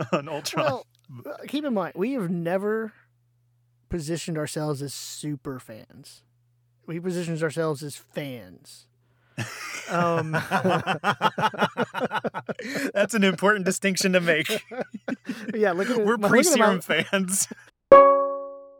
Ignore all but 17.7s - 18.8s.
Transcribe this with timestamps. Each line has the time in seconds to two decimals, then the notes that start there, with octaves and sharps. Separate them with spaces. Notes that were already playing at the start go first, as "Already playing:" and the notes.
17.92 C#5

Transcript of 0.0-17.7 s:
on Ultron. Well, Uh, Keep in mind, we have never positioned ourselves as super fans. We positioned ourselves as fans. Um, That's an important distinction to make. yeah, look at We're my- pre looking at serum fans.